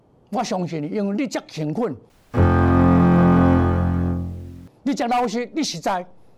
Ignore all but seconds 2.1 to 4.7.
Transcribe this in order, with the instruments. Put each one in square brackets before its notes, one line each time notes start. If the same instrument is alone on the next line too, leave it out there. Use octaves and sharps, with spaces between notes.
[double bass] F1 F2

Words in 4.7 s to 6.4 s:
你遮老实，你实在，